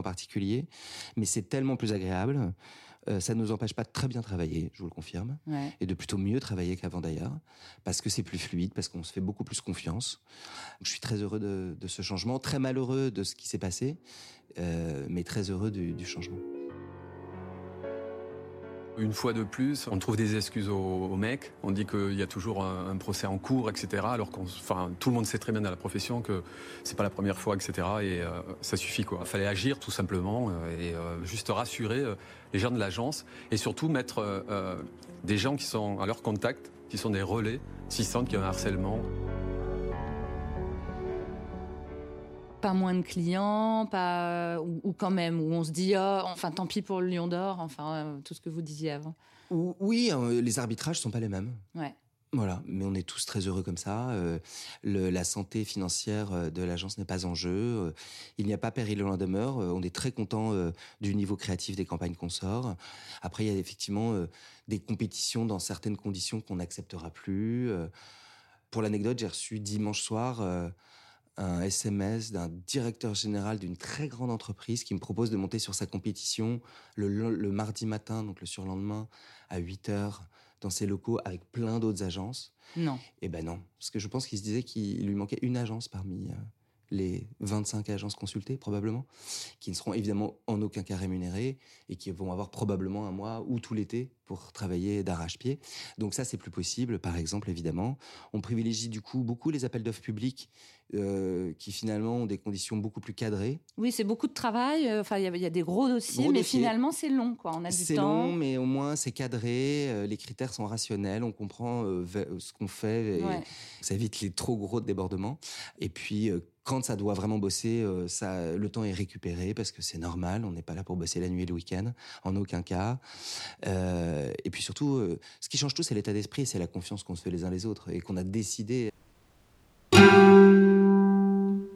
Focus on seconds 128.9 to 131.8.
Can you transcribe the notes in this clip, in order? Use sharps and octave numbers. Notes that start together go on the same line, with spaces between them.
G3 F4 F#4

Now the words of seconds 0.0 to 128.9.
particulier, mais c'est tellement plus agréable. Euh, ça ne nous empêche pas de très bien travailler, je vous le confirme, et de plutôt mieux travailler qu'avant d'ailleurs, parce que c'est plus fluide, parce qu'on se fait beaucoup plus confiance. Je suis très heureux de, ce changement, très malheureux de ce qui s'est passé, mais très heureux du changement. Une fois de plus, on trouve des excuses aux, mecs. On dit qu'il y a toujours un, procès en cours, etc. Alors qu'on, tout le monde sait très bien dans la profession que c'est pas la première fois, etc. Et euh, ça suffit quoi. Il fallait agir tout simplement euh, et euh, juste rassurer les gens de l'agence et surtout mettre des gens qui sont à leur contact, qui sont des relais, s'ils sentent qu'il y a un harcèlement. Pas moins de clients, pas ou, quand même où on se dit oh, enfin tant pis pour le Lion d'Or, enfin euh, tout ce que vous disiez avant. Oui, euh, les arbitrages sont pas les mêmes. Ouais. Voilà, mais on est tous très heureux comme ça. Euh, la santé financière de l'agence n'est pas en jeu. il n'y a pas péril au demeure. on est très content du niveau créatif des campagnes qu'on sort. Après, il y a effectivement des compétitions dans certaines conditions qu'on n'acceptera plus. pour l'anecdote, j'ai reçu dimanche soir un SMS d'un directeur général d'une très grande entreprise qui me propose de monter sur sa compétition le, mardi matin, donc le surlendemain, à 8 heures, dans ses locaux avec plein d'autres agences. Non. Eh ben non, parce que je pense qu'il se disait qu'il lui manquait une agence parmi euh, les 25 agences consultées, probablement, qui ne seront évidemment en aucun cas rémunérées et qui vont avoir probablement un mois ou tout l'été pour travailler d'arrache-pied. Donc ça, c'est plus possible, par exemple, évidemment. On privilégie du coup beaucoup les appels d'offres publics euh, qui finalement ont des conditions beaucoup plus cadrées. Oui, c'est beaucoup de travail. Euh, enfin, il y, a des gros dossiers, mais finalement, c'est long. Quoi. On a du temps. C'est long, mais au moins, c'est cadré. Euh, les critères sont rationnels. On comprend ce qu'on fait. Et Ça évite les trop gros débordements. Et puis, quand ça doit vraiment bosser, ça, le temps est récupéré parce que c'est normal. On n'est pas là pour bosser la nuit et le week-end, en aucun cas. Euh, et puis surtout, euh, ce qui change tout, c'est l'état d'esprit, c'est la confiance qu'on se fait les uns les autres et qu'on a décidé.